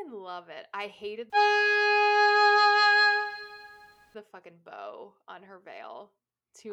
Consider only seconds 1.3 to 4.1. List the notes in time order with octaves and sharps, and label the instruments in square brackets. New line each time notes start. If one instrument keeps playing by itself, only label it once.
[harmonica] G#4 G#5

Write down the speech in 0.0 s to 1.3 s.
didn't love it. I hated